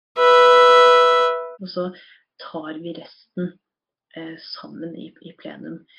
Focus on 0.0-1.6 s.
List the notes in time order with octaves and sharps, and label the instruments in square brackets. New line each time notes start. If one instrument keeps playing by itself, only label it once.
[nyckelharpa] B4 E5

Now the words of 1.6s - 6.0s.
Og så tar vi resten eh, sammen i, i, plenum,